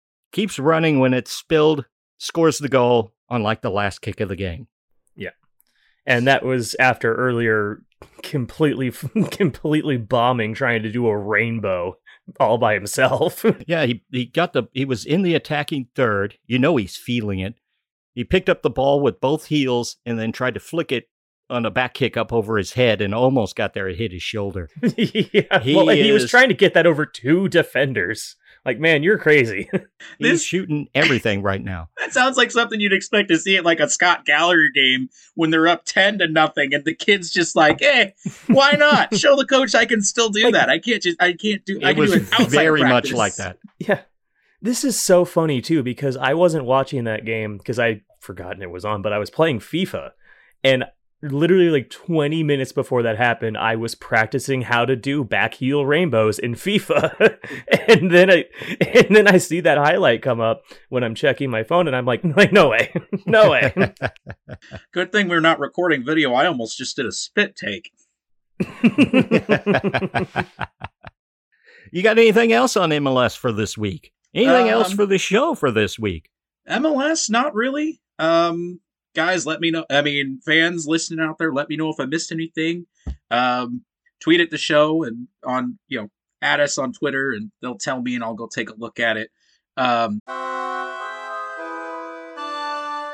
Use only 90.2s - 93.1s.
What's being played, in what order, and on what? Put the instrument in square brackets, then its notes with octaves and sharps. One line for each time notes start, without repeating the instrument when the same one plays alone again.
[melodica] C4 F#4 F#5 [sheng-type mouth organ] E5 G5
[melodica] G#4 C5
[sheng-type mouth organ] E4 B4
[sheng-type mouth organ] D4 A5 F#6 [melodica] D5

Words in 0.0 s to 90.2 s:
keeps running when it's spilled, scores the goal on like the last kick of the game. Yeah. And that was after earlier completely completely bombing trying to do a rainbow all by himself. Yeah, he, he got the he was in the attacking third. You know he's feeling it. He picked up the ball with both heels and then tried to flick it on a back kick up over his head and almost got there. It hit his shoulder. yeah, He well, and he was trying to get that over two defenders Like, man, you're crazy. He's This- shooting everything right now. That sounds like something you'd expect to see at like a Scott Gallagher game when they're up ten to nothing, and the kid's just like, "Hey, why not? Show the coach I can still do Like- that. I can't just, I can't do. I It can was do it outside very much like that. yeah. This is so funny too because I wasn't watching that game because I'd forgotten it was on, but I was playing FIFA and literally like 20 minutes before that happened, I was practicing how to do back heel rainbows in FIFA. and then I and then I see that highlight come up when I'm checking my phone and I'm like, like no way. no way. Good thing we're not recording video. I almost just did a spit take. you got anything else on MLS for this week? Anything else Um, for the show for this week? MLS, not really. Um, guys, let me know. I mean, fans listening out there, let me know if I missed anything. Um, tweet at the show and on, you know, add us on Twitter, and they'll tell me, and I'll go take a look at it. Um,